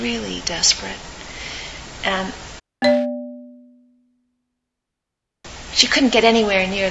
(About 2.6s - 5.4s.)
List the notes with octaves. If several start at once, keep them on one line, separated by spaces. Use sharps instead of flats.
B3 D5